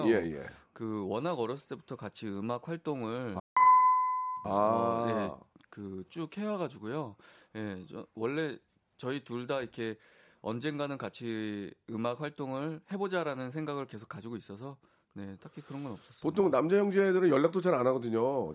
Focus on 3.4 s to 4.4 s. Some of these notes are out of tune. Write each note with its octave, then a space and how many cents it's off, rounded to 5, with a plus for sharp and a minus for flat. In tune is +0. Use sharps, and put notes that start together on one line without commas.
B5 +40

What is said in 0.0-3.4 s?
예, 예. 그 워낙 어렸을 때부터 같이 음악 활동을 아.